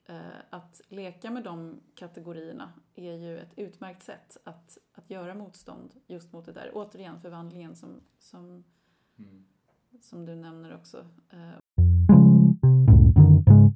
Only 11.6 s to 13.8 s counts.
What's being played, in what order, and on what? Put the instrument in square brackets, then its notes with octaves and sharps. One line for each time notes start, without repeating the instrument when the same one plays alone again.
[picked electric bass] F2
C#3 F3 G3 G#3
C3
C#2 F#2 A2
F#2 D3 D#3
G#2 C#3 G#3